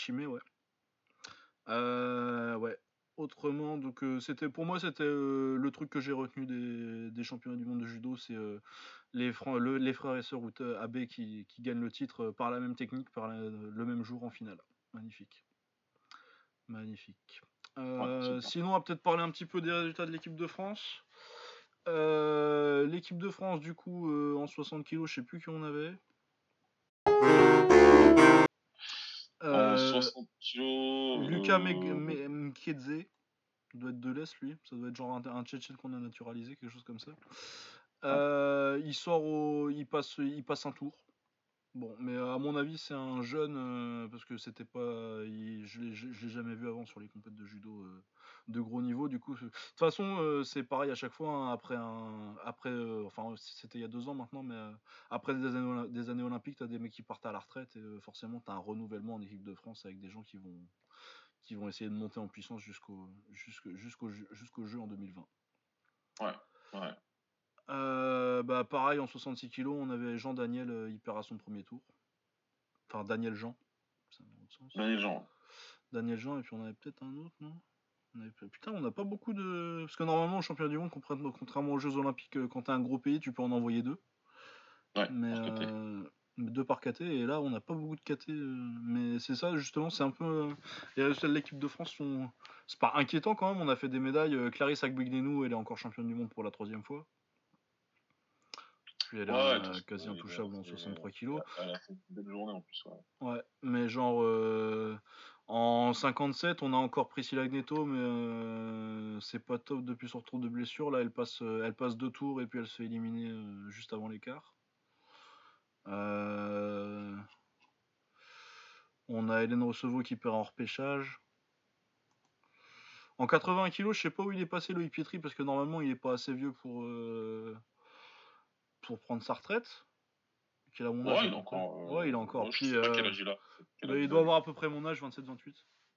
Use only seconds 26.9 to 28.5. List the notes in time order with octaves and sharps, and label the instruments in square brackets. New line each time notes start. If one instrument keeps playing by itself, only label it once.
[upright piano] G#4
[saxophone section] C3 D#3
[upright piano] F#4
[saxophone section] D2 [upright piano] F4
[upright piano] D#4
E4
[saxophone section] C3 D#3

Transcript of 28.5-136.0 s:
Euh, 60 kilos. Lucas euh, Mkedze, il doit être de l'Est lui, ça doit être genre un, un Tchétchène qu'on a naturalisé, quelque chose comme ça. Euh, il sort au, il passe, il passe un tour. Bon, mais à mon avis c'est un jeune euh, parce que c'était pas, je l'ai jamais vu avant sur les compètes de judo euh, de gros niveau. Du coup, de toute façon euh, c'est pareil à chaque fois hein, après enfin c'était il y a deux ans maintenant, mais après des années, des années olympiques, t'as des mecs qui partent à la retraite et forcément t'as un renouvellement en équipe de France avec des gens qui vont qui vont essayer de monter en puissance jusqu'au jusqu'au jusqu'au jeu- en 2020. Ouais. Euh, bah pareil en 66 kg, on avait Jean Daniel, euh, il perd à son premier tour. Enfin Daniel Jean, sens. Les gens. Daniel Jean et puis on avait peut-être un autre, non? On avait... Putain, on n'a pas beaucoup de. Parce que normalement, au championnat du monde, contrairement aux Jeux Olympiques, euh, quand t'as un gros pays, tu peux en envoyer deux. Ouais, mais, euh, mais deux par KT, et là, on n'a pas beaucoup de KT. mais c'est ça, justement, c'est un peu. Les résultats de l'équipe de France sont. C'est pas inquiétant quand même, on a fait des médailles. Clarisse Agbegbnenou, elle est encore championne du monde pour la troisième fois. Puis elle est Ouais, euh, quasi intouchable en c'est- 63 kilos. Elle a fait une belle journée en plus. Ouais. Ouais, mais genre euh, en 57, on a encore Priscilla Agneto, mais euh, c'est pas top depuis son retour de blessure. Là, elle passe, elle passe deux tours et puis elle se fait éliminer juste avant l'écart. Euh, on a Hélène Receveau qui perd en repêchage. En 80 kilos, je sais pas où il est passé Loïc Pietri parce que normalement il est pas assez vieux pour euh, pour prendre sa retraite. Qu'il a mon âge, Ouais, à il est peu encore. près. euh, Ouais, il est encore. moi, je Puis, sais pas quel âge il a. Quel bah, âge il doit avoir à peu près mon âge, 27-28.